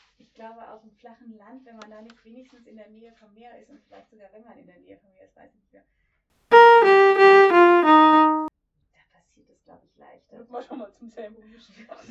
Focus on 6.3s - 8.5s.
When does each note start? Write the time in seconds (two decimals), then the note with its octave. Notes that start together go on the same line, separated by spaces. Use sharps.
6.52 A#4
6.85 G4
7.18 G4
7.53 F4
7.86 D#4